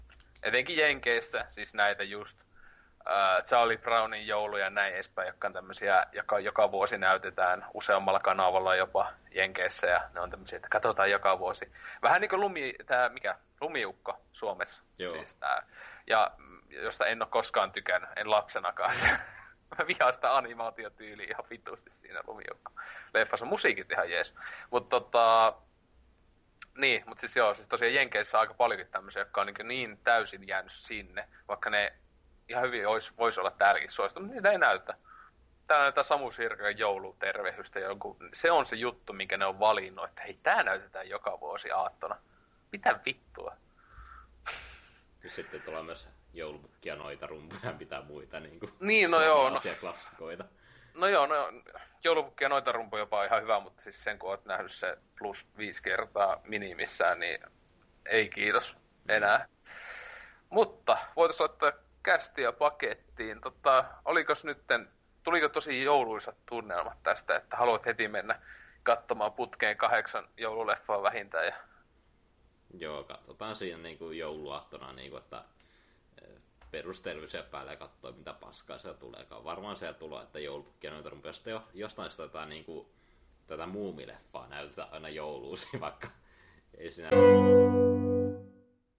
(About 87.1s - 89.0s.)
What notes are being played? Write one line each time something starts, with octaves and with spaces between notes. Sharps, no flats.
G2 B3 C5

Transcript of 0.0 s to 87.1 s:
etenkin Jenkeissä, siis näitä just äh, Charlie Brownin joulu ja näin edespäin, jotka on tämmöisiä, joka joka vuosi näytetään useammalla kanavalla jopa Jenkeissä ja ne on tämmöisiä, että katsotaan joka vuosi. Vähän niin kuin lumi, tää, mikä, lumiukko Suomessa. Joo. Siis tää, ja mm, josta en ole koskaan tykännyt, en lapsenakaan. Mä vihaan sitä animaatiotyyliä ihan vitusti siinä lumiukko. Leffassa musiikit ihan jees. Mutta tota, niin, mutta siis joo, siis tosiaan Jenkeissä on aika paljonkin tämmöisiä, jotka on niin, niin täysin jäänyt sinne, vaikka ne ihan hyvin vois, voisi olla täälläkin suosittu, mutta niitä ei näytä. Täällä näytetään Samu Sirkön joulutervehystä jonkun, se on se juttu, minkä ne on valinnut, että hei, tää näytetään joka vuosi aattona. Mitä vittua? Sitten tulee myös joulupukkia noita rumpuja ja mitä muita niin kuin Niin, no joo, no. klassikoita. No joo, no joulupukki ja noita rumpuja jopa on ihan hyvä, mutta siis sen kun oot nähnyt se plus viisi kertaa minimissään, niin ei kiitos enää. Mutta voitaisiin ottaa kästiä pakettiin. Tota, olikos nytten, tuliko tosi jouluisat tunnelmat tästä, että haluat heti mennä katsomaan putkeen kahdeksan joululeffaa vähintään ja Joo, katsotaan siinä niin kuin jouluaattona, niin kuin, että eh, perusterveisiä päälle ja katsoo, mitä paskaa siellä tuleekaan. Varmaan siellä tulee, että joulupukki ja noita. Sitten jo, jostain sitä tätä, niin kuin, tätä muumileffaa näytetään aina jouluusi, vaikka ei siinä...